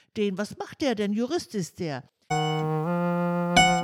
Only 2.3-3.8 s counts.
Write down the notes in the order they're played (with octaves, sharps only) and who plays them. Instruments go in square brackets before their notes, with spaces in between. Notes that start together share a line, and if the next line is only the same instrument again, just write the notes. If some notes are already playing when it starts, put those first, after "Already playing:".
Already playing: [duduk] D#3 [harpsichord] F#5
[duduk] F3
[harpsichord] F#5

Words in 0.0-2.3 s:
den, was macht der denn? Jurist ist der.